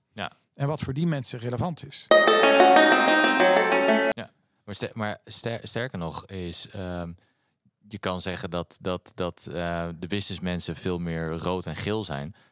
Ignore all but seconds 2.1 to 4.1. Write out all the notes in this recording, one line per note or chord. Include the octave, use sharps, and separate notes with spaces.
D#5
A4
C#4
F#4
D#4
C4
D#4
C4
F#3
A4
C#4
A3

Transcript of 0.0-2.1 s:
Ja. En wat voor die mensen relevant is.